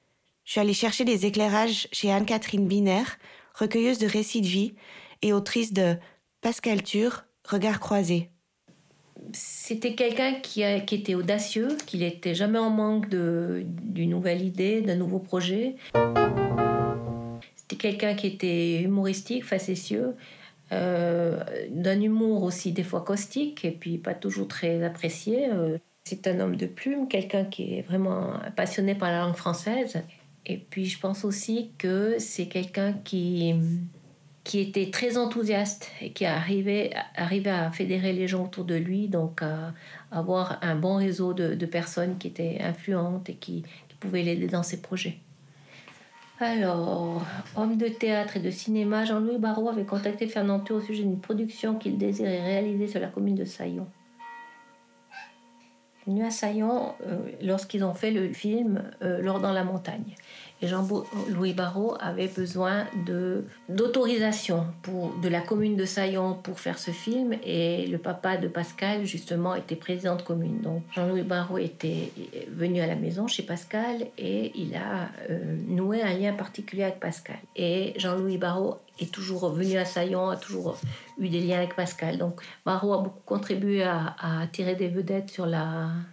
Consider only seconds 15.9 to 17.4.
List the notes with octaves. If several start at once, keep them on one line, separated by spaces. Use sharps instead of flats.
A#2 A#4 D5
F4 G#4
C2
G4
A#2
F4 G#4
A#2
A#2